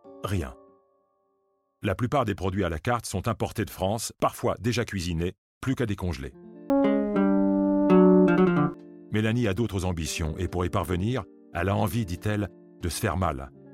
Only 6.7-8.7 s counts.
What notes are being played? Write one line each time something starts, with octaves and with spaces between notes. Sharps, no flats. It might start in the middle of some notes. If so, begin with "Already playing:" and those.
Already playing: C#4
G#3
G3 D4
F#3
F3
F#3
F3
D3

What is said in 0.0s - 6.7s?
rien. La plupart des produits à la carte sont importés de France, parfois déjà cuisinés, plus qu'à décongeler.